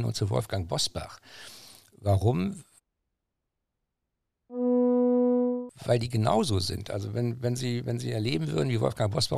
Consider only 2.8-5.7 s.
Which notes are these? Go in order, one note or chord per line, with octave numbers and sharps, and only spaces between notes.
B3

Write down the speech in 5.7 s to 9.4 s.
Weil die genauso sind. Also wenn, wenn sie, wenn sie erleben würden, wie Wolfgang Bosbach